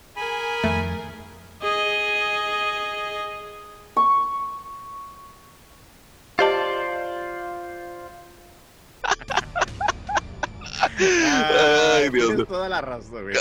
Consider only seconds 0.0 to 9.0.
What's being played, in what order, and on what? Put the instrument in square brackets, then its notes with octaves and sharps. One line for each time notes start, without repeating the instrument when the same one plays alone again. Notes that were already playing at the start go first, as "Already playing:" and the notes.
[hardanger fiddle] G#4 A#4 [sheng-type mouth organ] G#5 B5
[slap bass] F2 D#3 [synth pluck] A3
[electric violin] G#4 D#5
[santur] C#6
[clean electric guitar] F4 C5 D5 [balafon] G4 D#5 A5